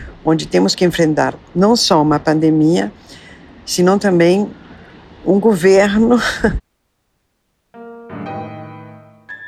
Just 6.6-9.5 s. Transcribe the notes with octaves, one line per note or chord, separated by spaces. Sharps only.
A#3
F#2 A2 D3 G#3
A2 D#3 B4 D#5 G5
G#6 A6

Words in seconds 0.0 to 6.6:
onde temos que enfrentar não só uma pandemia, senão também um governo